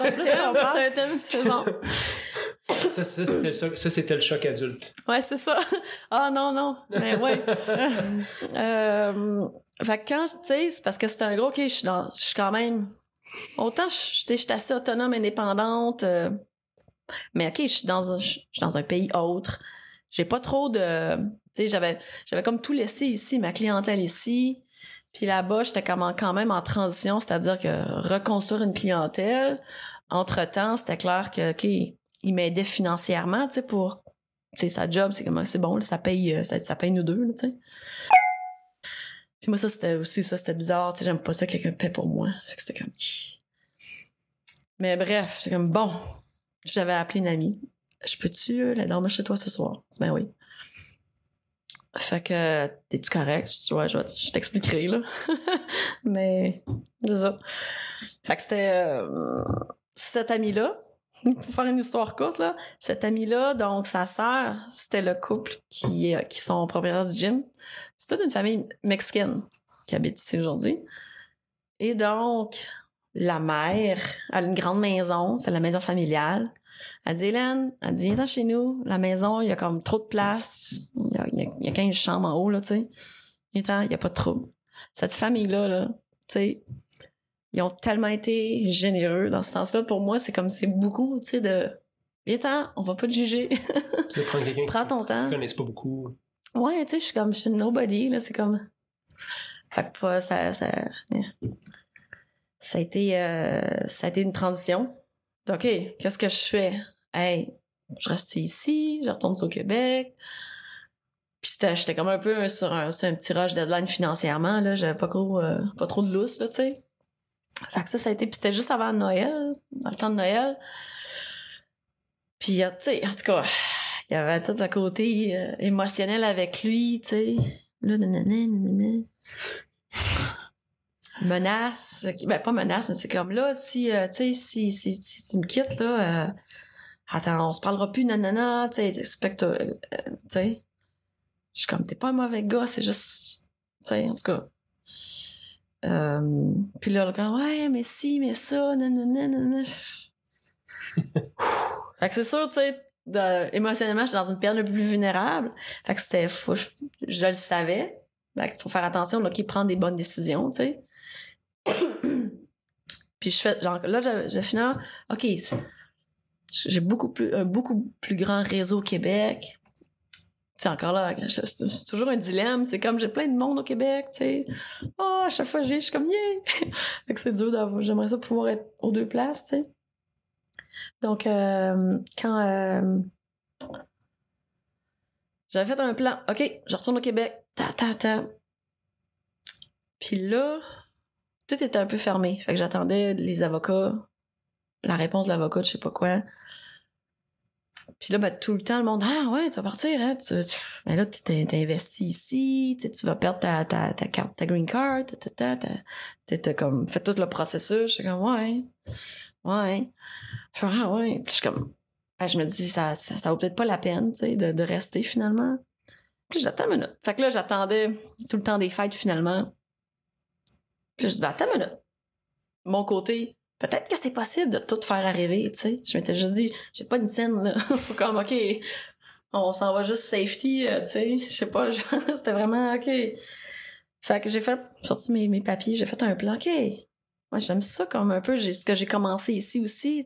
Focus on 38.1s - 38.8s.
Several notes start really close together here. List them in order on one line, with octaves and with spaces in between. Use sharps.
G#5 F#5 C7